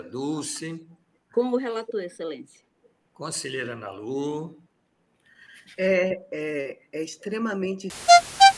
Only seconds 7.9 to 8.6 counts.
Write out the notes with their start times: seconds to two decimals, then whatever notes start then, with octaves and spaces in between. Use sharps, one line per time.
8.08 F5
8.40 G5